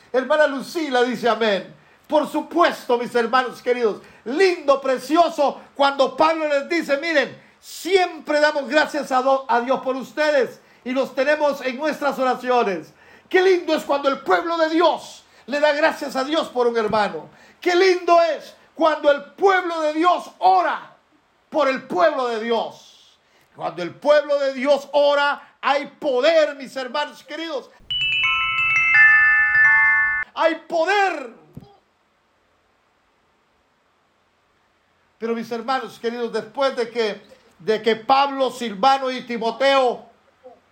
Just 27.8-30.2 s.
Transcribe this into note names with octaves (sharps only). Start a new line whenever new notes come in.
F#7
E7
D#7
C6 E6 C#7
C7
E7
C#7
C7
G#5 D#6 F#6 A6
A6
A5 C#6 F#6 C7